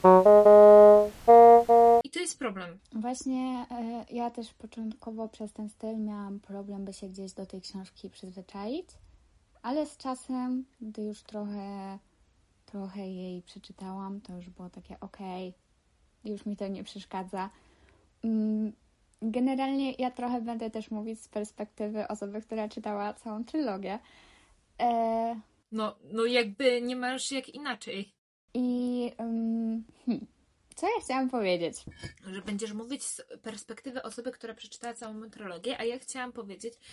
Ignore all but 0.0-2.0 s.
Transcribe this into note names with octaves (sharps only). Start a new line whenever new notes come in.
F#3
G#3
G#3
A#3
A#3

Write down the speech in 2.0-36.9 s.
I to jest problem. właśnie e, ja też początkowo przez ten styl miałam problem, by się gdzieś do tej książki przyzwyczaić, ale z czasem, gdy już trochę, trochę jej przeczytałam, to już było takie okej, już mi to nie przeszkadza. Mm, Generalnie ja trochę będę też mówić z perspektywy osoby, która czytała całą trylogię. E, No, no jakby nie masz jak inaczej. I um, hmm, co ja chciałam powiedzieć? Że będziesz mówić z perspektywy osoby, która przeczytała całą trologię, a ja chciałam powiedzieć,